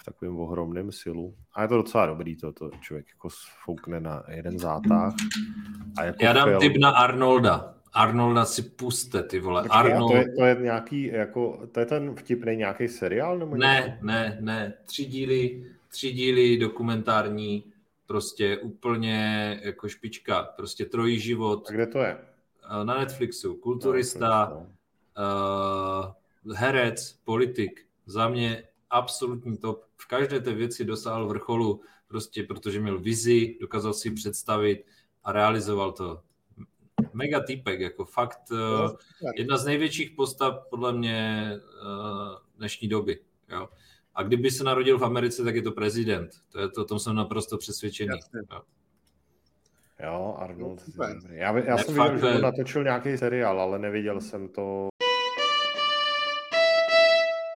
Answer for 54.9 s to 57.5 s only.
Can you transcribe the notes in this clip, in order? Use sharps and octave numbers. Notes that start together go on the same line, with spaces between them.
B4
D5
D5
E5
E5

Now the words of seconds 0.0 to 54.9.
takovém ohromném silu. A je to docela dobrý, to, to člověk jako foukne na jeden zátah. A jako Já dám film... tip na Arnolda. Arnolda si puste, ty vole. Počkej, Arnold... to, je, to je nějaký, jako, to je ten vtipný nějaký seriál? Nebo ne, něco? ne, ne. Tři díly, tři díly dokumentární, prostě úplně jako špička, prostě trojí život. A kde to je? Eh, na Netflixu. Kulturista, no, uh, herec, politik. Za mě absolutní top. V každé té věci dosáhl vrcholu, prostě protože měl vizi, dokázal si představit a realizoval to mega týpek, jako fakt uh, jedna z největších postav podle mě uh, dnešní doby. Jo. A kdyby se narodil v Americe, tak je to prezident. To je to, o tom jsem naprosto přesvědčený. Jo. Jo, Arnold. Já, já jsem viděl, že on natočil nějaký seriál, ale neviděl jsem to.